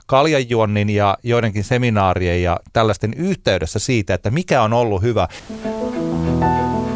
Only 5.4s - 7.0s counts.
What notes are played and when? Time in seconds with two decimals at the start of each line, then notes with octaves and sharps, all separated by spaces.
5.49 A3
5.65 A3
5.81 B3
5.96 E3
6.12 E2
6.27 B2
6.42 B2 F#5 A5
6.58 B3
6.73 A3